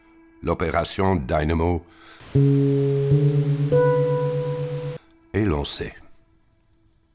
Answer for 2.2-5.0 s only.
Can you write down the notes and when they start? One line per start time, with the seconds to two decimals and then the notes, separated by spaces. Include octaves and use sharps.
2.35 C#3
3.11 D3
3.72 B4